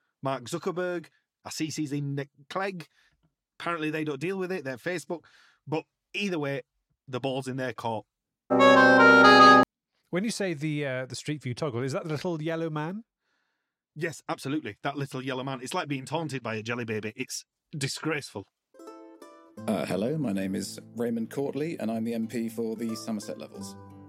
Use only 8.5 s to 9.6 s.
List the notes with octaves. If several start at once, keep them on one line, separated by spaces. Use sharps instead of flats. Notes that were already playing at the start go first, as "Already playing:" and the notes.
Already playing: B2 G3 C4
C#5
C5
A#4
G#4
G#4